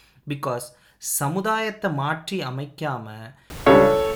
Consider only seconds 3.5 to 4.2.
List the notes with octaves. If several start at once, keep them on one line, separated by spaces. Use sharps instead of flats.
C#2 C#3 G3 D4 A4 C#5